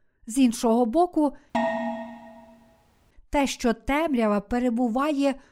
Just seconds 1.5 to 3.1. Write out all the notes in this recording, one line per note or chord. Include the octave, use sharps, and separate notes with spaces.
A#3 E5 G#5 A#5 A#6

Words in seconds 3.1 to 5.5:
те, що темрява перебуває